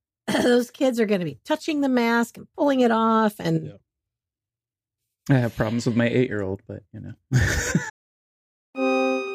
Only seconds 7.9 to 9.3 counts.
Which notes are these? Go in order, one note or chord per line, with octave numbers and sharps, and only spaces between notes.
C4 G4 D#6